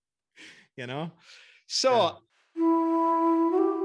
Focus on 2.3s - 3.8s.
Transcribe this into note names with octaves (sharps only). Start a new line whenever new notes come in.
E4
F#4
G4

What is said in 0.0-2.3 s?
You know? So Yeah.